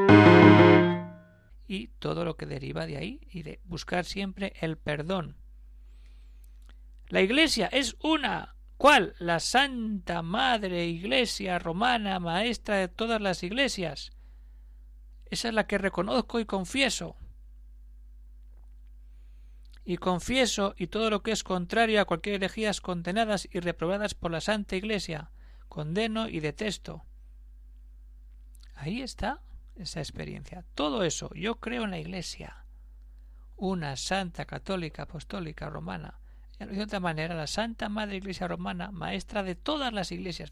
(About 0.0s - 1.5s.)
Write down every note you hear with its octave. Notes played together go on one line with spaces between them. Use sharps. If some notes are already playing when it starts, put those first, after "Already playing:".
Already playing: G3
G#2
F3
G#2
F3